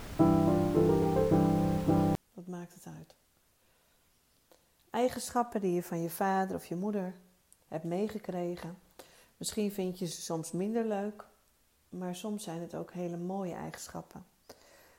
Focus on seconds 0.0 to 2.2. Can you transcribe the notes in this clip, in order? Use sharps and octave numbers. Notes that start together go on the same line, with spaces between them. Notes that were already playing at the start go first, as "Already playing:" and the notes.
G2 E3 G3 E4
D4 F4
G2 E3 G3 F4 A4
G4 A#4
G4 A#4
A4 C5
G2 E3 G3
G2 E3 G3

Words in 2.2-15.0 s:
wat maakt het uit? Eigenschappen die je van je vader of je moeder hebt meegekregen. Misschien vind je ze soms minder leuk, maar soms zijn het ook hele mooie eigenschappen.